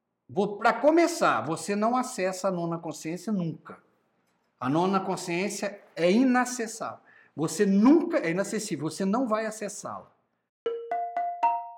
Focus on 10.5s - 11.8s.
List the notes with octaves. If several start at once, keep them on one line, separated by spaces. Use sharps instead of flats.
A#4
F5
F5
F5 A#5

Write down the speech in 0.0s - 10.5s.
Para começar, você não acessa a nona consciência nunca. A nona consciência é inacessável. Você nunca é inacessível, você não vai acessá-la